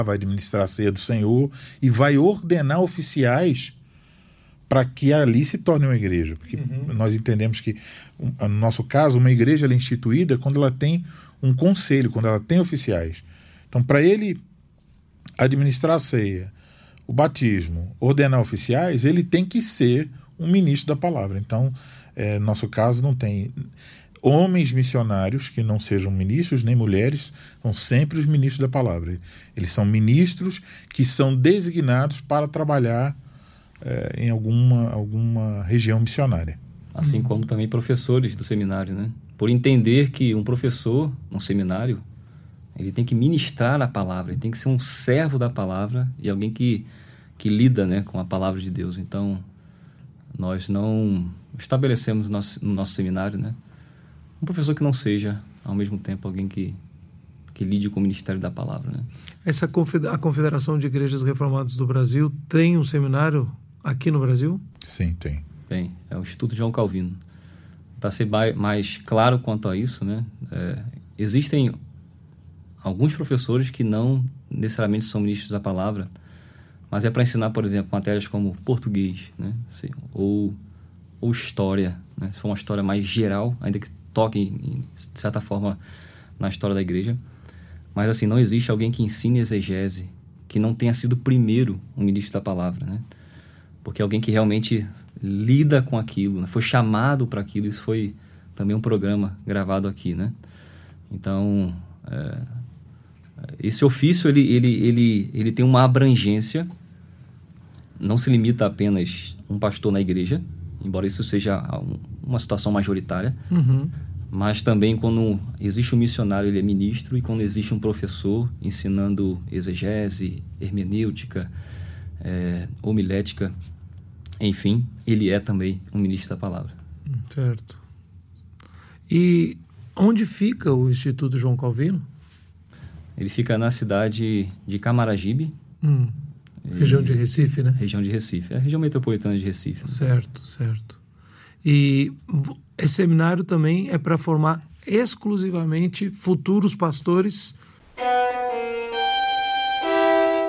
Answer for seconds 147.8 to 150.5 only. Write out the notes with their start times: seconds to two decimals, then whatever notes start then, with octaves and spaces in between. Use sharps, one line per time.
147.97 B3
148.48 A#3
148.94 G5
149.82 E4 G4